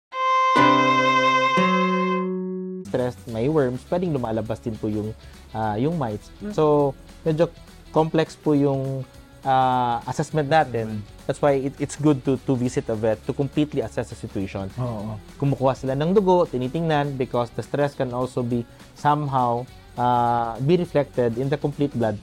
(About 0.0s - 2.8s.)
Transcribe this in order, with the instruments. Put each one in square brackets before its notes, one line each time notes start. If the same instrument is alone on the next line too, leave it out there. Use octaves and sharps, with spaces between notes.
[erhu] C5
[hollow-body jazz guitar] C3 D4 B4
F#3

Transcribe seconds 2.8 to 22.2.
stressed, may worms, pwedeng lumalabas din po yung uh, yung mites. So medyo complex po yung uh, assessment natin. That's why it, it's good to to visit a vet to completely assess the situation Oo. kumukuha sila ng dugo, tinitingnan because the stress can also be somehow uh, be reflected in the complete blood